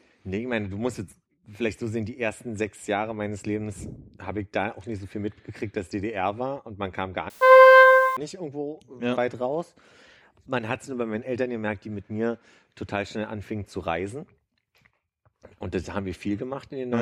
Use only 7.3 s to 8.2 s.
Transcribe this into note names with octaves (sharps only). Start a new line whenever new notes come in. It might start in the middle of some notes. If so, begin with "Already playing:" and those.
C5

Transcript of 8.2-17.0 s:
nicht irgendwo Ja. weit raus. Man hat es nur bei meinen Eltern gemerkt, die mit mir total schnell anfingen zu reisen. Und das haben wir viel gemacht in den Ja.